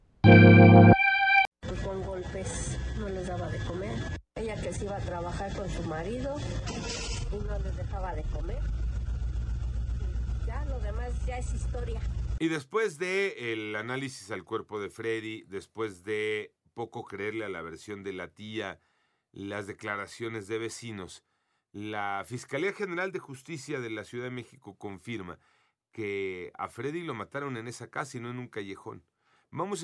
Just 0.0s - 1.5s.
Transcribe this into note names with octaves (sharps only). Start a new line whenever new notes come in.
G#2 F3 A#3 G5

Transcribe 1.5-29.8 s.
Pues con golpes no les daba de comer. Ella que se iba a trabajar con su marido y no les dejaba de comer. Ya lo demás ya es historia. Y después de el análisis al cuerpo de Freddy, después de poco creerle a la versión de la tía, las declaraciones de vecinos, la Fiscalía General de Justicia de la Ciudad de México confirma que a Freddy lo mataron en esa casa y no en un callejón. Vamos